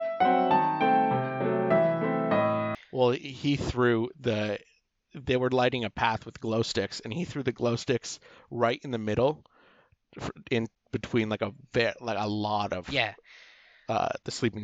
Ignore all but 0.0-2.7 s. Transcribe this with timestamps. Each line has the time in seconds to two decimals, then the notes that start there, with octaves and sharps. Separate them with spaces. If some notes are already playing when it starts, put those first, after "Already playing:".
Already playing: E5
0.20 F#3 C4 F#5
0.51 D#3 A5
0.81 A3 C4 G5
1.11 C3
1.40 F#3 A3
1.70 E3 E5
2.01 A3 C4
2.31 A2 D#5